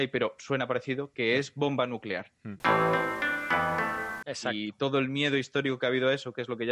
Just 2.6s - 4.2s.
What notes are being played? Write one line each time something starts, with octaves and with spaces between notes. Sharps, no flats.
A1 A2 E3 C4
C4
D4
F2 E3 B3
A3